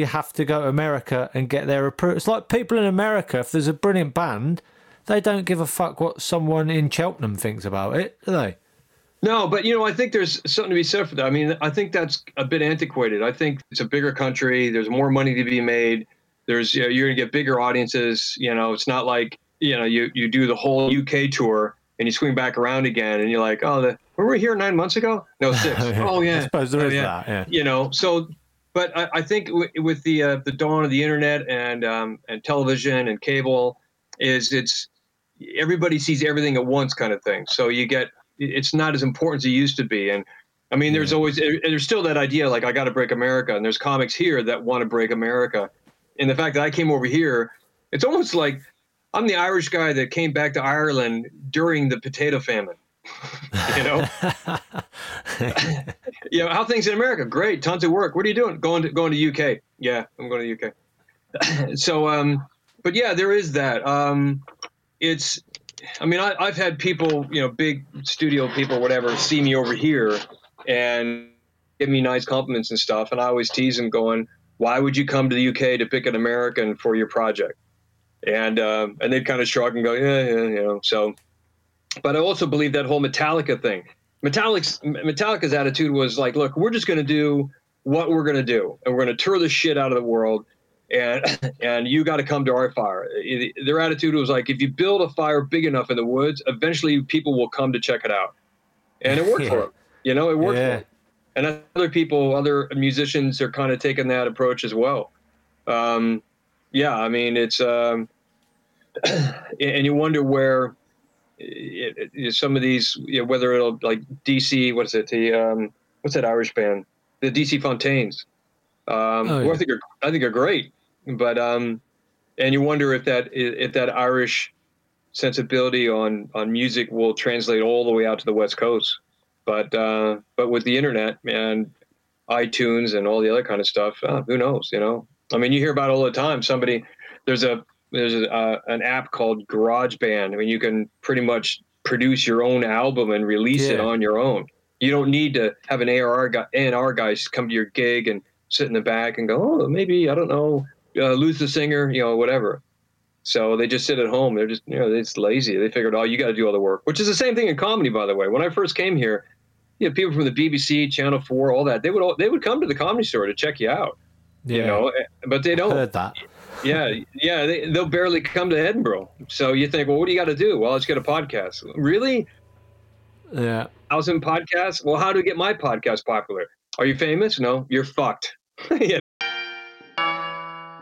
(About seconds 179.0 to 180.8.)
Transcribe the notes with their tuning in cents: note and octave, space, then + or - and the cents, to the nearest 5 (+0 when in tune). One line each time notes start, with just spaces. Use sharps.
F4 +0 A#4 +0 G5 +0
E3 +0 C#5 +20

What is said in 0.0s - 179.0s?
you have to go to America and get their approval? It's like people in America. If there's a brilliant band, they don't give a fuck what someone in Cheltenham thinks about it, do they? No, but you know, I think there's something to be said for that. I mean, I think that's a bit antiquated. I think it's a bigger country. There's more money to be made. There's you know, you're going to get bigger audiences. You know, it's not like you know you you do the whole UK tour and you swing back around again and you're like, oh, the, were we here nine months ago? No, six. oh yeah, I suppose there oh, is yeah. that. Yeah. You know, so. But I, I think w- with the uh, the dawn of the internet and um, and television and cable, is it's everybody sees everything at once kind of thing. So you get it's not as important as it used to be. And I mean, there's always there's still that idea like I got to break America, and there's comics here that want to break America. And the fact that I came over here, it's almost like I'm the Irish guy that came back to Ireland during the potato famine. you know, you know how things in America? Great, tons of work. What are you doing? Going to going to UK? Yeah, I'm going to UK. so, um, but yeah, there is that. Um, it's, I mean, I, I've had people, you know, big studio people, whatever, see me over here and give me nice compliments and stuff, and I always tease them, going, "Why would you come to the UK to pick an American for your project?" And um, and they'd kind of shrug and go, "Yeah, yeah, you know." So, but I also believe that whole Metallica thing. Metallic's Metallica's attitude was like, "Look, we're just going to do what we're going to do, and we're going to tour the shit out of the world." and and you got to come to our fire. Their attitude was like, if you build a fire big enough in the woods, eventually people will come to check it out, and it worked for them. You know, it worked Yeah. And other people, other musicians are kind of taking that approach as well. Um, yeah, I mean, it's um, and you wonder where it, it, some of these, you know, whether it'll like DC, what is it? The um, what's that Irish band? The DC Fontaines. Um, Oh, yeah. I think are I think are great, but um, and you wonder if that if that Irish sensibility on on music will translate all the way out to the West Coast. But uh, but with the internet and iTunes and all the other kind of stuff, uh, who knows? You know, I mean, you hear about it all the time. Somebody there's a there's a, uh, an app called GarageBand. I mean, you can pretty much produce your own album and release it on your own. You don't need to have an ARR guy, A&R guys come to your gig and sit in the back and go, oh, maybe I don't know, uh, lose the singer, you know, whatever. So they just sit at home. They're just, you know, they're lazy. They figured, oh, you got to do all the work, which is the same thing in comedy, by the way. When I first came here, you know, people from the BBC, Channel Four, all that, they would all, they would come to the comedy store to check you out. Yeah. You know, eh, but they don't. Heard that. yeah, yeah, they, they'll barely come to Edinburgh. So you think, well, what do you got to do? Well, let's get a podcast. Really? Yeah. I was Thousand podcasts? Well, how do we get my podcast popular? Are you famous? No, you're fucked. you